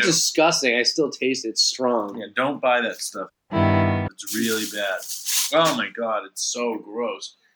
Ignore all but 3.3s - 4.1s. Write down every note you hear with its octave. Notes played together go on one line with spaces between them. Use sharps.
G2 D#3 G3 B3 E4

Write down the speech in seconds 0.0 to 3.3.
disgusting. I still taste it. It's strong. Yeah, don't buy that stuff.